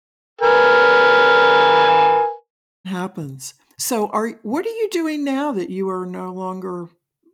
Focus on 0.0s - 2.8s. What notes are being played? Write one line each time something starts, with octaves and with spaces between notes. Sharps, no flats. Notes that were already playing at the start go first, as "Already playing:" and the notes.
A#4 B4 G#5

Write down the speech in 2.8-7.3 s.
happens. So are what are you doing now that you are no longer